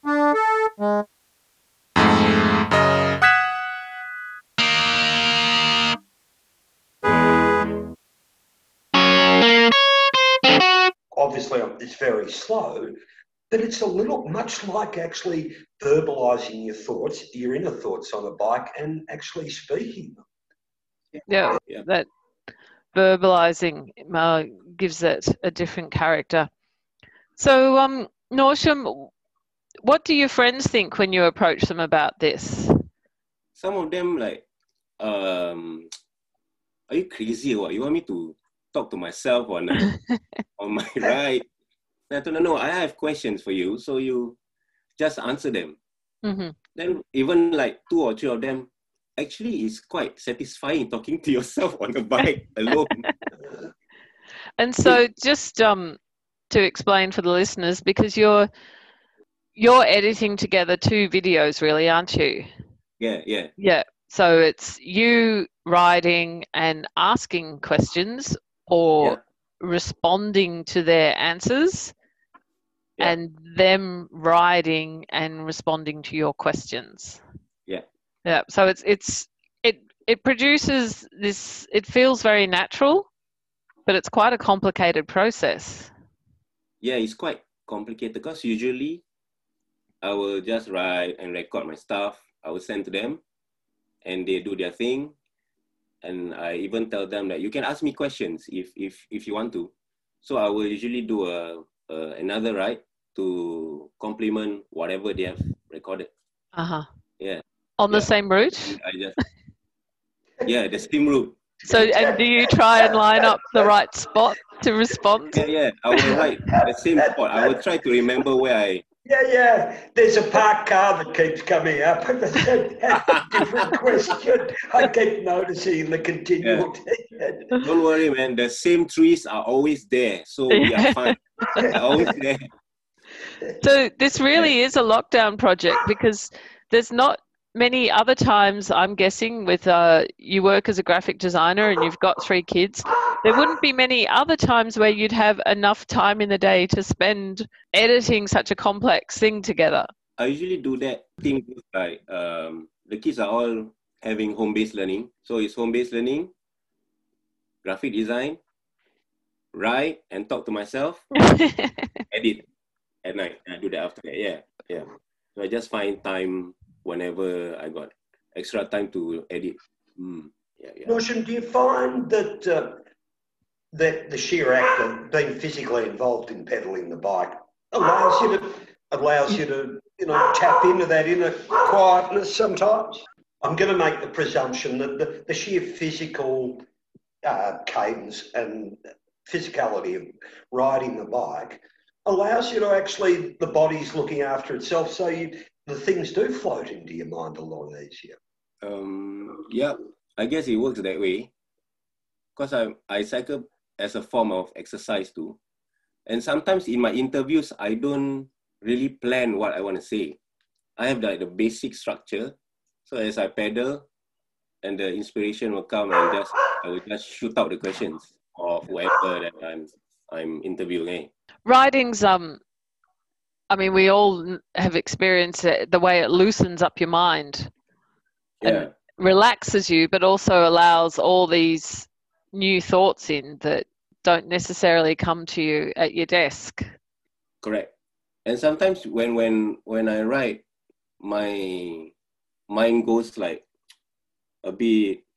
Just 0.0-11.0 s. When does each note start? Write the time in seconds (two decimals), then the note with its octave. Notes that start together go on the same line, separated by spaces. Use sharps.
0.06 D4
0.34 A4
0.80 G#3
1.96 F2 G#2 G#3 A3
2.71 F#2 C#3 D#5
3.22 F#5 D#6 F#6 G#6 B6 E7
4.59 A#3 D#4
7.04 E2 G#3 G#4 B4
8.95 F#2 C#5
9.42 A#3
9.72 C#5
10.14 C5
10.44 D3 C4
10.60 F#4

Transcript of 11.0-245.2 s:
obviously it's very slow, but it's a little much like actually verbalizing your thoughts, your inner thoughts on a bike, and actually speaking them. Yeah, Yeah. that verbalizing uh, gives it a different character. So, um, Norsham, what do your friends think when you approach them about this? Some of them like, um, are you crazy or what? You want me to talk to myself on a, on my ride? And I told no, I have questions for you, so you just answer them. hmm then even like two or three of them actually it's quite satisfying talking to yourself on a bike alone And so, just um, to explain for the listeners, because you're you're editing together two videos, really, aren't you? yeah yeah Yeah. So it's you writing and asking questions or Yeah. responding to their answers Yeah. and them writing and responding to your questions. Yeah. Yeah. So it's it's it it produces this it feels very natural, but it's quite a complicated process. yeah it's quite complicated because usually i will just write and record my stuff i will send to them and they do their thing and i even tell them that you can ask me questions if if if you want to so i will usually do a, a another ride to complement whatever they have recorded Uh-huh. Yeah. On the same route? i just yeah the same route So and do you try and line up the right spot to respond? Yeah, yeah. I will write the same spot. I will try to remember where I. Yeah, yeah. There's a parked car that keeps coming up. Different question. I keep noticing the continual. Don't worry, man. The same trees are always there, so we are fine. They're always there. So this really is a lockdown project because there's not many other times I'm guessing with uh, you work as a graphic designer and you've got three kids. There wouldn't be many other times where you'd have enough time in the day to spend editing such a complex thing together. I usually do that thing like um, the kids are all having home-based learning, so it's home-based learning, graphic design, write and talk to myself, edit at night. I do that after that. Yeah, yeah. So I just find time whenever I got extra time to edit. Mm, yeah, yeah. Norsham, do you find that uh, that the sheer act of being physically involved in pedaling the bike allows you to allows you to you know tap into that inner quietness sometimes? I'm going to make the presumption that the, the sheer physical uh, cadence and physicality of riding the bike allows you to actually the body's looking after itself, so you the things do float into your mind a lot easier. Um, yeah, I guess it works that way. Because I, I cycle as a form of exercise too. And sometimes in my interviews, I don't really plan what I want to say. I have like the basic structure. So as I pedal, and the inspiration will come and just I will just shoot out the questions of whoever that I'm I'm interviewing. eh. Riding's um I mean we all have experienced it, the way it loosens up your mind, Yeah, And- relaxes you, but also allows all these new thoughts in that don't necessarily come to you at your desk. correct. And sometimes when when when I write, my mind goes like a bit